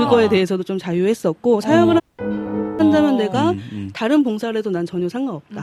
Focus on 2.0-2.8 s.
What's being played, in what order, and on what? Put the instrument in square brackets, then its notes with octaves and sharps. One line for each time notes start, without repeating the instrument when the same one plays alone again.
[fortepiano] G#2 [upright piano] B4
[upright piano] A4
[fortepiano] G#2
[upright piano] A4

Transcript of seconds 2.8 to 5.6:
한다면 내가 음, 음. 다른 봉사를 해도 난 전혀 상관없다.